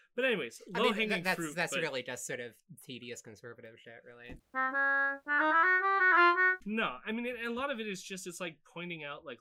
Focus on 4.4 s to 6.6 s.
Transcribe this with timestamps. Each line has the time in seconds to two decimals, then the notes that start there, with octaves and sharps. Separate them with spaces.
4.55 C4
4.73 C#4
5.28 D4
5.40 D#4
5.52 E4
5.64 F#4
5.82 G4
6.00 F#4
6.12 E4
6.17 F4
6.36 F#4